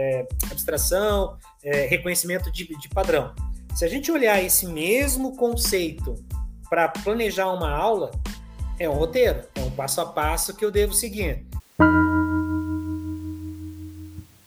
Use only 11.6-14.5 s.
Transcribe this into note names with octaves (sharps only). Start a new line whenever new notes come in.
F2 D#4 B5 F6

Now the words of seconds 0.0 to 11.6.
abstração, reconhecimento de, de padrão. Se a gente olhar esse mesmo conceito para planejar uma aula, é um roteiro, é um passo a passo que eu devo seguir.